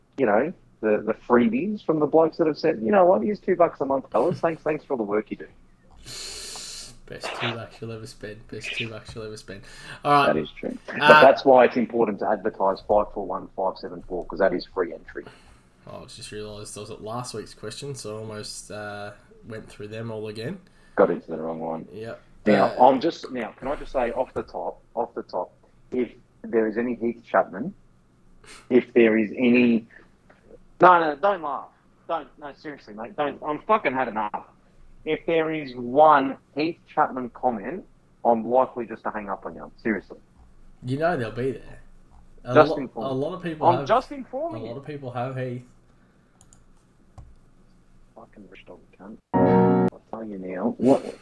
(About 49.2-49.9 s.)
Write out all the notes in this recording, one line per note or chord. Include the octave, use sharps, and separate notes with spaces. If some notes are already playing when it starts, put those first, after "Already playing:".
B2 F#3 A#3 C#4 A#5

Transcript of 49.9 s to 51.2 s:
I'll tell you now. What